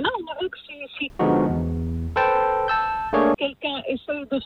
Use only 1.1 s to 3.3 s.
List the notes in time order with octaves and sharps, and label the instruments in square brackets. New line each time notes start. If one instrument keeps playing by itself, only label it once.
[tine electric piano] D3 F3 G#3 B3 D#4 F#4
E2
A4 B4 C5 G5 A5
A5 E6 G6
A3 A#3 D4 G#4 C#5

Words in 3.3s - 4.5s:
quelqu'un essaie de